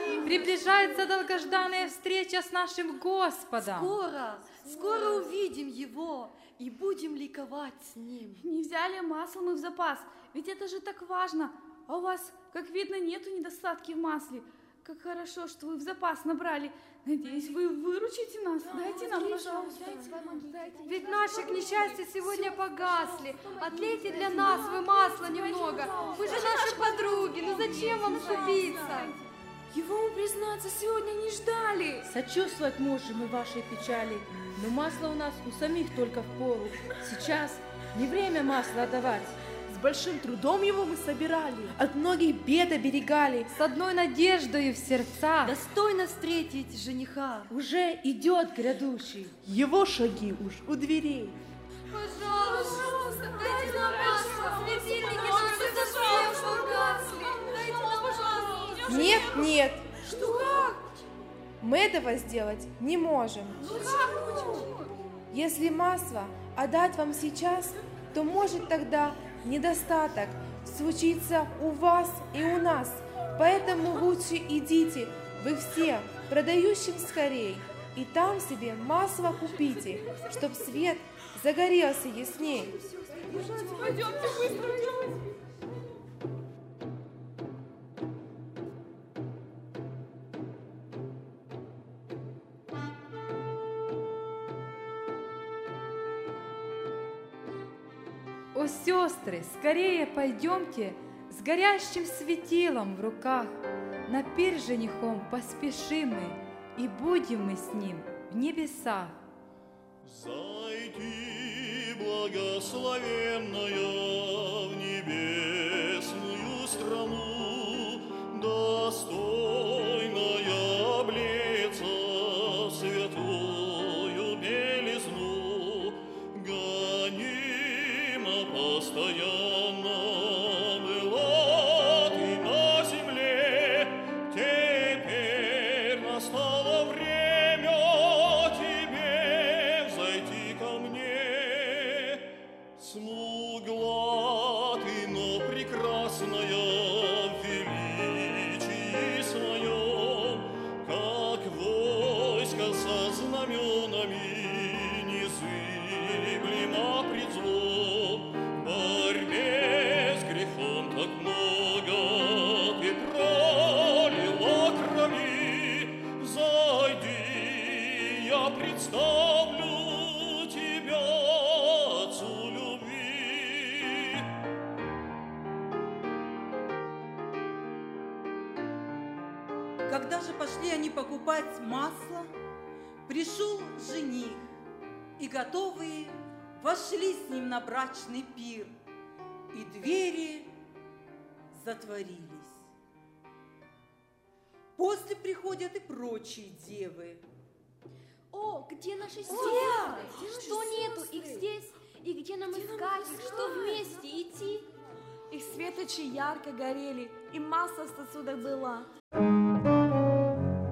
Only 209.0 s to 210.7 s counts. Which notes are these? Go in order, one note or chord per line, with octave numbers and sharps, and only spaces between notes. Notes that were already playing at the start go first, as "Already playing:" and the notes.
G#3 D#4
F1 D4
B2 C#4
F#2 C#3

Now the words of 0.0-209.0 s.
Приближается долгожданная встреча с нашим Господом. Скоро, скоро увидим его и будем ликовать с ним. Не взяли масло мы в запас, ведь это же так важно. А у вас, как видно, нету недостатки в масле. Как хорошо, что вы в запас набрали. Надеюсь, вы выручите нас. Дайте нам, пожалуйста. Ведь наши, к несчастью, сегодня погасли. Отлейте для нас вы масла немного. Вы же наши подруги, ну зачем вам ступиться? Его, мы, признаться, сегодня не ждали. Сочувствовать можем мы вашей печали, но масло у нас у самих только в пору. Сейчас не время масло отдавать. Большим трудом его мы собирали, от многих бед оберегали. С одной надеждой в сердца Достойно встретить жениха. Уже идет грядущий. Его шаги уж у дверей. Пожалуйста, дайте нам масло. Светильники наши совсем погасли. Дайте нам, пожалуйста. Нет, нет, Что? Как? мы этого сделать не можем. Ну? Если масло отдать вам сейчас, то может тогда недостаток случиться у вас и у нас. Поэтому лучше идите вы все, продающим скорей, и там себе масло купите, чтоб свет загорелся ясней. Пойдемте быстро, О, сестры, скорее пойдемте с горящим светилом в руках. На пир женихом поспешим мы, и будем мы с ним в небесах. Зайди, благословенная, в небесную страну, достойная вошли с ним на брачный пир, и двери затворились. После приходят и прочие девы. О, где наши О, сестры? Что наши нету сестры? их здесь? И где нам Где нам искать? их Что вместе идти? Их светочи ярко горели, и масло в сосудах было.